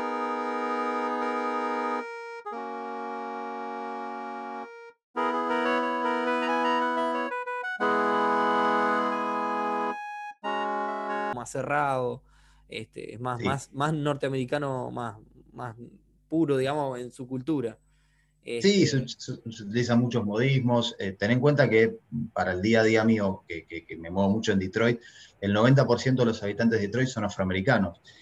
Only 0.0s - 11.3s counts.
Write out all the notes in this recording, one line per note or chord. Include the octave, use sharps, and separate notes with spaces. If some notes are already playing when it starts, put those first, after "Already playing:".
Already playing: B3 D#4 G#4 A#4
A#4
G#4
A#3 C#4 F#4 A#4
B3 E4 G#4 A#4
G#4
A#4
C#5
C#5
A#4
B4
A#5
G#5
A#5
F#5
E5
C#5
B4
B4
F#5
G#3 B3 E4 G#4 F#5
G#5
G#3 C#4 F#4 A#5
E5
C#5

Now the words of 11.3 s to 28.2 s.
más cerrado este, es más, más, más norteamericano, más, más puro, digamos, en su cultura. Sí, este se, utilizan muchos modismos. Eh, ten en cuenta que para el día a día mío, que, me muevo mucho en Detroit, el 90% de los habitantes de Detroit son afroamericanos.